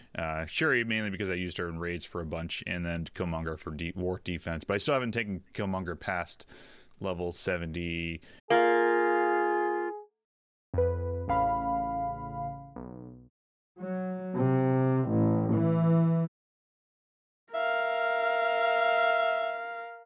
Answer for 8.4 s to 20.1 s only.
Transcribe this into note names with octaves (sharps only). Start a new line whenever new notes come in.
A#3 F4 G#4
F2 B4
A1 C#3 F5 B5
B1
F#3
C3
A1
E3
A#4 E5 F5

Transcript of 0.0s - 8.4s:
Uh, Shuri mainly because I used her in raids for a bunch, and then Killmonger for de- war defense. But I still haven't taken Killmonger past level seventy